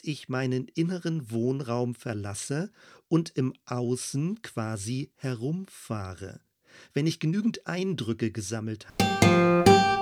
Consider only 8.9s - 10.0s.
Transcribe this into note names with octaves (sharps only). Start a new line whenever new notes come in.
G4
F3
G4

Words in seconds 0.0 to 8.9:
ich meinen inneren Wohnraum verlasse und im Außen quasi herumfahre. Wenn ich genügend Eindrücke gesammelt